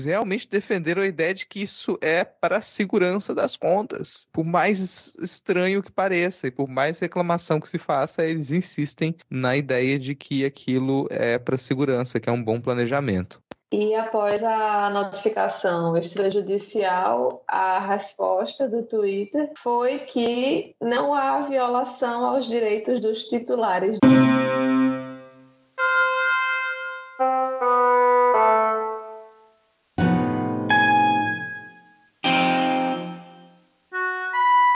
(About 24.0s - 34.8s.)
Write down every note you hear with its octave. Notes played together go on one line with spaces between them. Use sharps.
C3
C5 F6
C4
B3
A3
A2 C3 F3 B3 D#4 F#5
G#5
F3 C4 D#4 G4
F#4
B5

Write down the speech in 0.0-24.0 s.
realmente defenderam a ideia de que isso é para a segurança das contas. Por mais estranho que pareça e por mais reclamação que se faça, eles insistem na ideia de que aquilo é para segurança, que é um bom planejamento. E após a notificação extrajudicial, a resposta do Twitter foi que não há violação aos direitos dos titulares